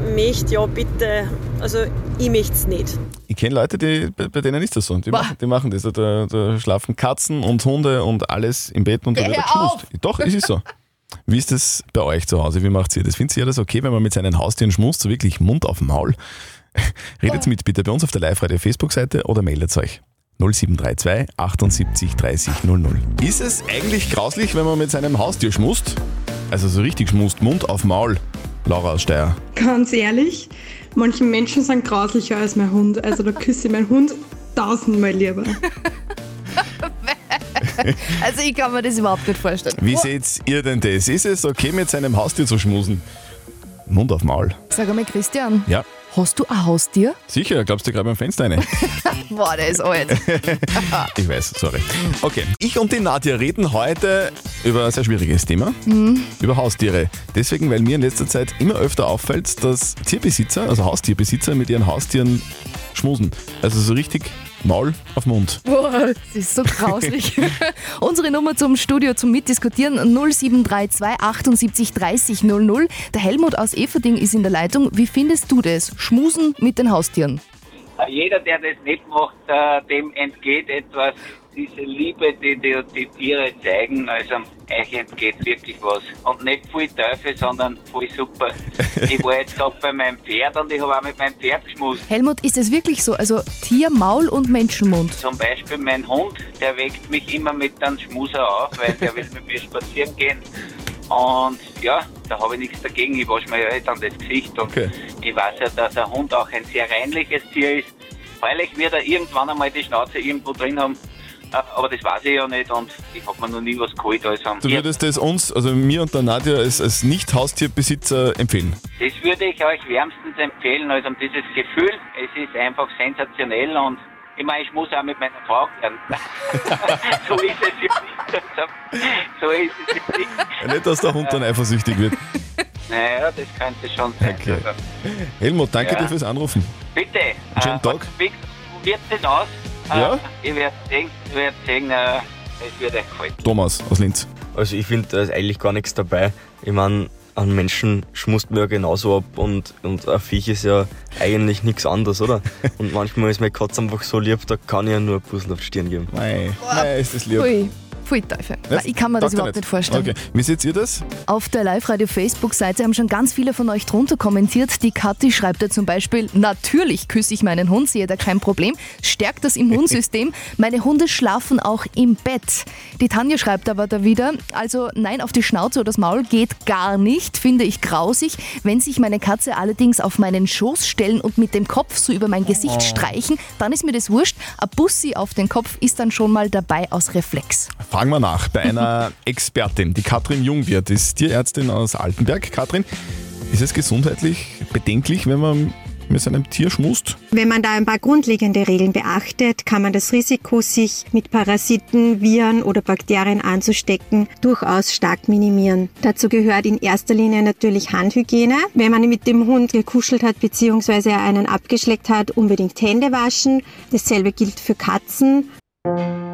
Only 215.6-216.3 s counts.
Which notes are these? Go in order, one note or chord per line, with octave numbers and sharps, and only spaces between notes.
F3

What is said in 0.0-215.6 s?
möchte, ja bitte, also ich möchte es nicht. Ich kenne Leute, die, bei, denen ist das so. Die, machen, die machen das. Da, da schlafen Katzen und Hunde und alles im Bett und da wird geschmust. Doch, es ist so. Wie ist das bei euch zu Hause? Wie macht ihr das? Findet ihr das okay, wenn man mit seinen Haustieren schmust, so wirklich Mund auf Maul? Redet mit bitte bei uns auf der Live-Radio-Facebook-Seite oder meldet euch. 0732 78 30 00. Ist es eigentlich grauslich, wenn man mit seinem Haustier schmust? Also so richtig schmust, Mund auf Maul. Laura aus Steyr. Ganz ehrlich, manche Menschen sind grauslicher als mein Hund. Also da küsse ich meinen Hund tausendmal lieber. Also ich kann mir das überhaupt nicht vorstellen. Wie seht ihr denn das? Ist es okay, mit seinem Haustier zu schmusen? Mund auf Maul. Sag einmal, Christian, Ja, hast du ein Haustier? sicher, glaubst du gerade beim Fenster eine? Boah, der ist alt. Ich weiß, sorry. Okay, ich und die Nadja reden heute über ein sehr schwieriges Thema, über Haustiere. Deswegen, weil mir in letzter Zeit immer öfter auffällt, dass Tierbesitzer, also Haustierbesitzer mit ihren Haustieren schmusen. Also so richtig Maul auf Mund. Boah, das ist so grauslich. Unsere Nummer zum Studio zum Mitdiskutieren 0732 78 30 00. Der Helmut aus Everding ist in der Leitung. Wie findest du das? Schmusen mit den Haustieren. Jeder, der das nicht macht, äh, dem entgeht etwas. Diese Liebe, die die, die Tiere zeigen, also euch entgeht wirklich was. Und nicht voll Teufel, sondern voll super. ich war jetzt gerade bei meinem Pferd und ich habe auch mit meinem Pferd geschmust. Helmut, ist es wirklich so? Also Tier, Maul und Menschenmund. Zum Beispiel mein Hund, der weckt mich immer mit einem Schmuser auf, weil der will mit mir spazieren gehen. Und ja, da habe ich nichts dagegen. Ich wasche mir ja eh dann das Gesicht. Und Okay. ich weiß ja, dass ein Hund auch ein sehr reinliches Tier ist. Freilich wird er irgendwann einmal die Schnauze irgendwo drin haben. Aber das weiß ich ja nicht und ich habe mir noch nie was geholt. Also, Du würdest das uns, also mir und der Nadja als, als Nicht-Haustierbesitzer empfehlen. das würde ich euch wärmstens empfehlen. Also dieses Gefühl, es ist einfach sensationell und ich meine, ich muss auch mit meiner Frau gern. so ist es jetzt nicht. So ist es nicht. Ja, Nicht, dass der Hund dann eifersüchtig wird. Naja, das könnte schon sein. Okay. Also, Helmut, danke Ja. dir fürs Anrufen. bitte. Schönen äh, Tag. Wie wird das aus? Äh, Ja? Ich werde sehen, ich werde sehen, äh, es wird euch gefallen. Thomas aus Linz. Also ich finde, da ist eigentlich gar nichts dabei. Ich meine, an Menschen schmust man ja genauso ab und, und ein Viech ist ja eigentlich nichts anderes, oder? Und manchmal ist meine Katze einfach so lieb, da kann ich ja nur ein Puzzle auf die Stirn geben. Mei, mei, ist das lieb. Ui, pfui Teufel. Ich kann mir das er überhaupt nicht vorstellen. Okay, wie seht ihr das? Auf der Live-Radio-Facebook-Seite haben schon ganz viele von euch drunter kommentiert. Die Kathi schreibt da zum Beispiel, natürlich küsse ich meinen Hund, sehe da kein Problem. Stärkt das Immunsystem. Meine Hunde schlafen auch im Bett. Die Tanja schreibt aber da wieder, also nein, auf die Schnauze oder das Maul geht gar nicht, finde ich grausig. Wenn sich meine Katze allerdings auf meinen Schoß stellen und mit dem Kopf so über mein Gesicht streichen, dann ist mir das wurscht. Ein Bussi auf den Kopf ist dann schon mal dabei aus Reflex. Fragen wir nach bei einer Expertin, die Katrin Jungwirth ist Tierärztin aus Altenberg. Katrin, ist es gesundheitlich bedenklich, wenn man mit seinem Tier schmust? Wenn man da ein paar grundlegende Regeln beachtet, kann man das Risiko, sich mit Parasiten, Viren oder Bakterien anzustecken, durchaus stark minimieren. Dazu gehört in erster Linie natürlich Handhygiene. Wenn man mit dem Hund gekuschelt hat bzw. er einen abgeschleckt hat, unbedingt Hände waschen. Dasselbe gilt für Katzen.